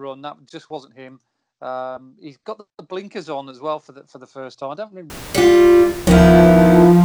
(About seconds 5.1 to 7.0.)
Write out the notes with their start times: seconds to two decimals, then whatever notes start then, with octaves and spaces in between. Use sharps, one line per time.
5.34 G3 F4
6.07 D1 D#3 F3 B3 E4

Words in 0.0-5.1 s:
run. That just wasn't him. Um, he's got the blinkers on as well for the for the first time. I don't